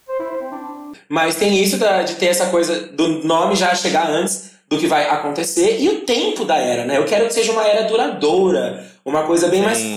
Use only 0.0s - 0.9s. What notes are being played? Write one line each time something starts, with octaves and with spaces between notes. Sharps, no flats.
C5
E4
C5
C4
D4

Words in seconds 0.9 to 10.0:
Mas tem isso da- de ter essa coisa do nome já chegar antes do que vai acontecer e o tempo da era, né? Eu quero que seja uma era duradoura, uma coisa bem mais Sim.